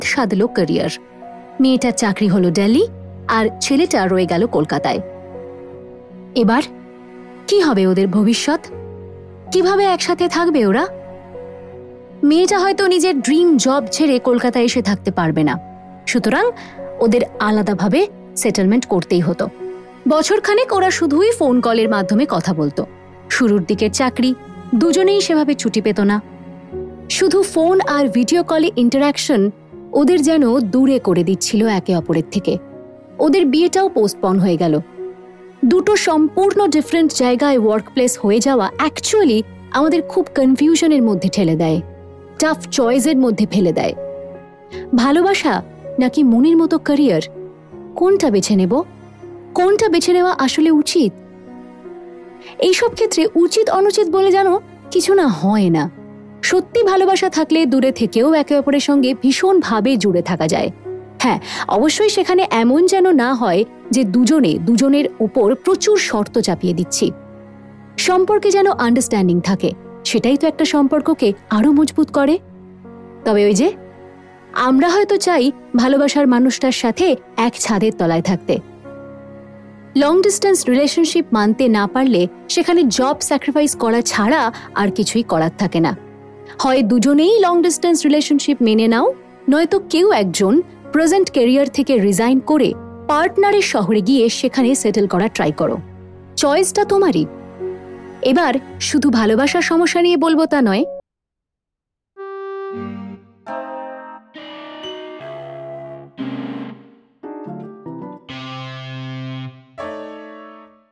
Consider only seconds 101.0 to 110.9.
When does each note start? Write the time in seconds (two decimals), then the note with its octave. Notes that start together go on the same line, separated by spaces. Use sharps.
102.19 G4
102.72 G2 G3 A#3
103.46 A3 C4 D#4
104.36 D#4 D5
104.83 F#4 F#7
105.20 C#2 E5
106.19 C3 G#3 A#3 C#4
107.23 D4 D#4 F#4 G#4
107.46 D3 F#3 A3 F4 F#4 F5
107.63 G4
107.86 C3 E3 A#5
108.01 F#3 B3 D4 B5
108.30 C3
109.78 A3 D#4 C#5 D5 E5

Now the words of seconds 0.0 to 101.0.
সাধল ক্যারিয়ার। মেয়েটার চাকরি হলো দিল্লি আর ছেলেটা রয়ে গেল কলকাতায়। এবার কি হবে ওদের ভবিষ্যৎ? কীভাবে একসাথে থাকবে ওরা? মেয়েটা হয়তো নিজের ড্রিম জব ছেড়ে কলকাতায় এসে থাকতে পারবে না। সুতরাং ওদের আলাদাভাবে সেটেলমেন্ট করতেই হতো। বছরখানেক ওরা শুধুই ফোন কলের মাধ্যমে কথা বলতো। শুরুর দিকের চাকরি দুজনেই সেভাবে ছুটি পেত না। শুধু ফোন আর ভিডিও কলে ইন্টারাকশন ওদের যেন দূরে করে দিচ্ছিল একে অপরের থেকে। ওদের বিয়েটাও পোস্টপন হয়ে গেল। দুটো সম্পূর্ণ ডিফারেন্ট জায়গায় ওয়ার্ক প্লেস হয়ে যাওয়া অ্যাকচুয়ালি আমাদের খুব কনফিউশনের মধ্যে ঠেলে দেয়। টাফ চয়েসের মধ্যে ফেলে দেয়। ভালোবাসা নাকি মনের মতো ক্যারিয়ার কোনটা বেছে নেব? কোনটা বেছে নেওয়া আসলে উচিত? এইসব ক্ষেত্রে উচিত অনুচিত বলে জানো কিছু না হয় না। সত্যি ভালোবাসা থাকলে দূরে থেকেও একে অপরের সঙ্গে ভীষণভাবে জুড়ে থাকা যায়। হ্যাঁ অবশ্যই সেখানে এমন যেন না হয় যে দুজনে, দুজনের উপর প্রচুর শর্ত চাপিয়ে দিচ্ছি। সম্পর্কে যেন আন্ডারস্ট্যান্ডিং থাকে, সেটাই তো একটা সম্পর্ককে আরও মজবুত করে। তবে ওই যে, আমরা হয়তো চাই ভালোবাসার মানুষটার সাথে এক ছাদের তলায় থাকতে। লং ডিস্টেন্স রিলেশনশিপ মানতে না পারলে সেখানে জব স্যাক্রিফাইস করা ছাড়া আর কিছুই করার থাকে না। হয় দুজনেই লং ডিস্টেন্স রিলেশনশিপ মেনে নাও, নয়তো কেউ একজন প্রেজেন্ট ক্যারিয়ার থেকে রিজাইন করে পার্টনারের শহরে গিয়ে সেখানে সেটেল করা ট্রাই করো। চয়েসটা তোমারই। এবার শুধু ভালোবাসার সমস্যা নিয়ে বলব তা নয়,